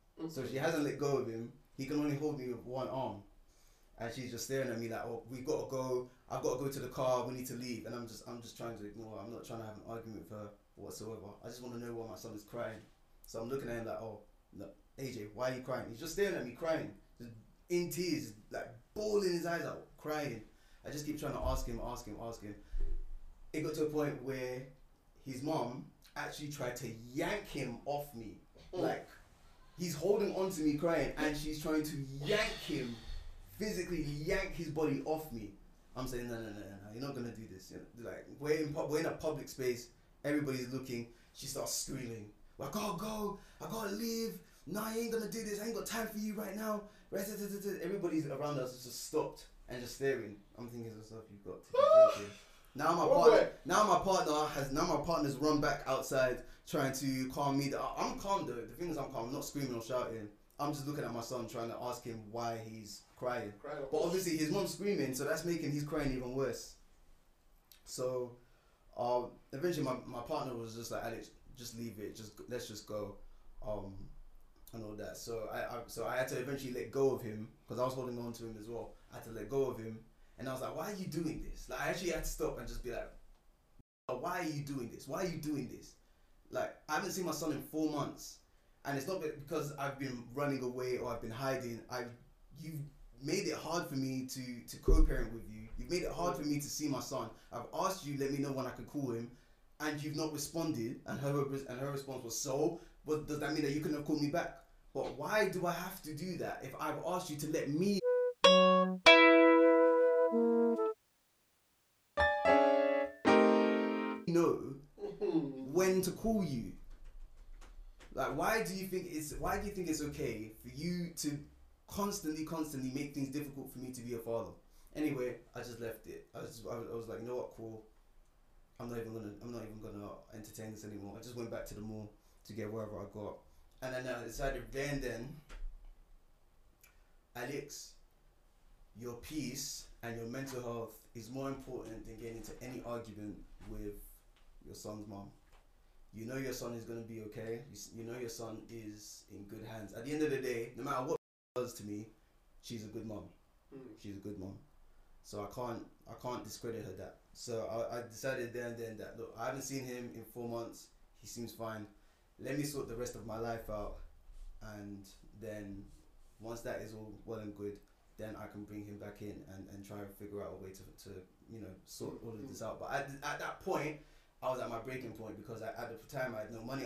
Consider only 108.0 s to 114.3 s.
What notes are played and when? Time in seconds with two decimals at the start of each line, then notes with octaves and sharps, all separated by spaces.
108.03 B4
108.44 F#3 C#5
109.06 E4 B4
110.32 A#3
110.77 A4
112.17 D5 G#5 A6
112.45 C#4 D4 G#4 C#5 E5
113.25 A3 C4 D#4 G4 A#4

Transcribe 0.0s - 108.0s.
Mm. So she hasn't let go of him. He can only hold me with one arm. And she's just staring at me like, oh, we gotta go. I've got to go to the car. We need to leave. And I'm just, I'm just trying to ignore. her. I'm not trying to have an argument with her whatsoever. I just want to know why my son is crying. So I'm looking at him like, oh, no, AJ, why are you crying? He's just staring at me, crying, just in tears, like bawling his eyes out, crying. I just keep trying to ask him, ask him, ask him. It got to a point where his mom actually tried to yank him off me, mm. like he's holding on to me crying and she's trying to yank him physically yank his body off me. I'm saying no no no no, no you're not gonna do this. You know, like we're in, we're in a public space everybody's looking she starts screaming. I gotta go i gotta leave. No i ain't gonna do this i ain't got time for you right now. Everybody's around us just stopped and just staring. I'm thinking to myself you've got to be joking now my partner, boy. now my partner has now my partner's run back outside trying to calm me. down. I'm calm though. The thing is, I'm calm. I'm not screaming or shouting. I'm just looking at my son, trying to ask him why he's crying. Crying. But obviously, his mom's screaming, so that's making his crying even worse. So, um, eventually, my, my partner was just like, Alex, just leave it. Just let's just go, um, and all that. So I, I so I had to eventually let go of him because I was holding on to him as well. I had to let go of him, and I was like, why are you doing this? Like, I actually had to stop and just be like, why are you doing this? Why are you doing this? Like, I haven't seen my son in four months, and it's not because I've been running away or I've been hiding. I've you've made it hard for me to to co-parent with you. You've made it hard for me to see my son. I've asked you, let me know when I can call him, and you've not responded. And her and her response was so. But does that mean that you couldn't have called me back? But why do I have to do that if I've asked you to let me